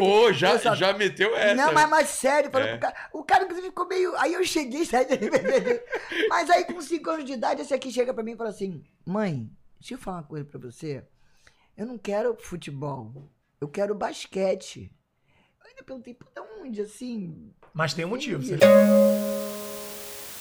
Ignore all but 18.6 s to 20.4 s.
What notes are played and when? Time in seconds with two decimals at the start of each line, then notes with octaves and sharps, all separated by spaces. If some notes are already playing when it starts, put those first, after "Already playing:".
18.61 G#3 C#5 D#5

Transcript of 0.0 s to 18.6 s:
Pô, já, só- já meteu essa. não, mas, mas sério, falou É. pro cara. O cara, inclusive, ficou meio. Aí eu cheguei, saí dele. mas aí, com 5 anos de idade, esse aqui chega pra mim e fala assim: Mãe, deixa eu falar uma coisa pra você. Eu não quero futebol, eu quero basquete. Eu ainda perguntei, pô, da onde assim? Mas tem um motivo, você Isso.